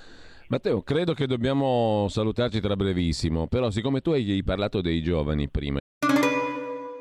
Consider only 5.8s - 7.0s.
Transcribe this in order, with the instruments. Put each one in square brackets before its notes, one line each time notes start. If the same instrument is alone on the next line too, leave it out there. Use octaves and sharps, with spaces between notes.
[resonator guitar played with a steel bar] D4
C#4
D4
B4